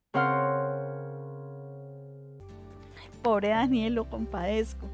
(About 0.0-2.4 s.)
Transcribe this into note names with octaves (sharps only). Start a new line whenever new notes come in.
C#3 C4 A#4 F#5 C6 F6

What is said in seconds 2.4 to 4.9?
Pobre Daniel, lo compadezco.